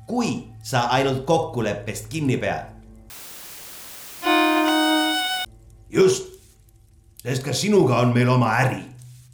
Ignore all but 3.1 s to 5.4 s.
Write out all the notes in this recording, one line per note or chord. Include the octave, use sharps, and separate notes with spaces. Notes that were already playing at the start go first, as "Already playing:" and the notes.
D#4 F4 F#5
F#5